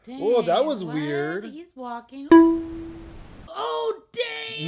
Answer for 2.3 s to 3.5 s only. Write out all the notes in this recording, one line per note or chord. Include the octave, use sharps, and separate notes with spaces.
E4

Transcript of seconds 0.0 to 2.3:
oh, that was what? weird. He's walking.